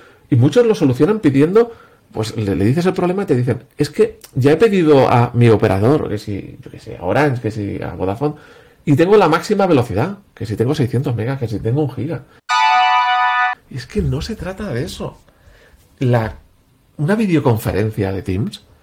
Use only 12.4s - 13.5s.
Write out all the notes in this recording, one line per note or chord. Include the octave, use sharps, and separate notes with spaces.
F#5 A5 B5 D6 D#6 F#6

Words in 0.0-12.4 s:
Y muchos lo solucionan pidiendo, pues le, dices el problema y te dicen, es que ya he pedido a mi operador, que si, yo que sé, a Orange, que si a Vodafone, y tengo la máxima velocidad, que si tengo 600 megas, que si tengo un giga.